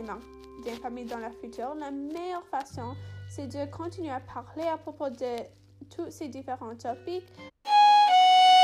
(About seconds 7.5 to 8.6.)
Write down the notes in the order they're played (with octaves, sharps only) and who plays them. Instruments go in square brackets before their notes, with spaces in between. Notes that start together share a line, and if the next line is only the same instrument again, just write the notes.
[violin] G#5
F#5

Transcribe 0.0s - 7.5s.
marques d'infamie dans le futur, la meilleure façon, c'est de continuer à parler à propos de tous ces différents topics